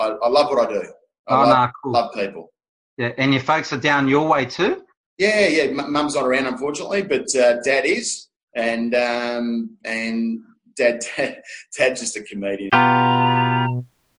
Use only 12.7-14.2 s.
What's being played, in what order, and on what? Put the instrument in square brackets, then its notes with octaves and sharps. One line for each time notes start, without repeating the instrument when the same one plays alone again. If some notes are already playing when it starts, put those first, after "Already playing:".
[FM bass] B2 [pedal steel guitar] B3 F4 G4 [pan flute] A#5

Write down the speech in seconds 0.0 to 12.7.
I, I love what I do. I Oh, love, no, cool. love people. Yeah, and your folks are down your way too? Yeah, yeah. M- Mum's not around, unfortunately, but uh, Dad is, and um, and Dad, Dad, Dad's just a comedian.